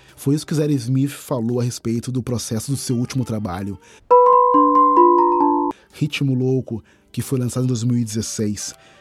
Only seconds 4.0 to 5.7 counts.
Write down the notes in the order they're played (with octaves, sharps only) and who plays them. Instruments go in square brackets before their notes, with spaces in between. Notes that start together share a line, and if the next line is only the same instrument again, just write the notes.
[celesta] B4 B5
C6
B5
D4 C6
C6
F4 B5
A#5
A#5
D4 A5